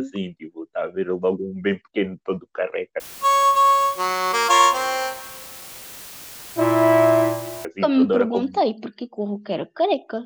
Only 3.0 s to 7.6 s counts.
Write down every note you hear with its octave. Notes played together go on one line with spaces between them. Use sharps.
C#5
C#5
F#3
A#3
F4 A#4 C#5
C4
A#2 E4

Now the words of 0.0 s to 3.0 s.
assim, tipo, tá a ver logo um bem pequeno todo careca,